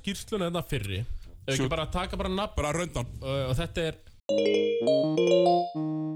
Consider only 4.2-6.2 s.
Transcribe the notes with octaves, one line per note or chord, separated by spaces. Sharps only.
G#2 C#5
A#4
G#4
A#4
A#2
C#3 D#5
D#3
F3 A#4
A#4
C#5
F5
D#3